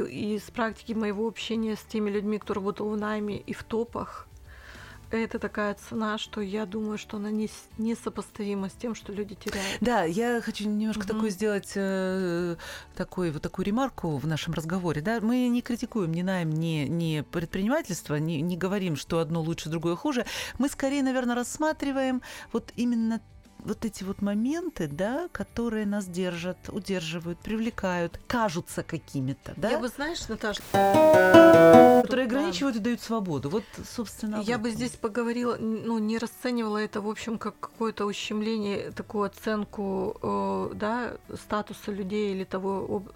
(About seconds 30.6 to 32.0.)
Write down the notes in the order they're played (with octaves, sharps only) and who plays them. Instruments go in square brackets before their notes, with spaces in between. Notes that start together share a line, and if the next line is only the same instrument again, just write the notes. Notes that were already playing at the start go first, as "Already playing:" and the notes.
[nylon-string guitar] G3
D#4
F#3
E4
E3
B3